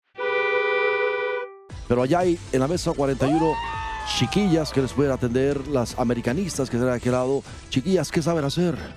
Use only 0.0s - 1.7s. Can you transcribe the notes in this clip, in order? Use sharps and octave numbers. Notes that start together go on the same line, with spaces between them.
G4 G#4 B4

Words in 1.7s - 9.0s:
Pero allá hay en la mesa 41 chiquillas que les pueden atender, las americanistas que están de aquel lado. Chiquillas, ¿qué saben hacer?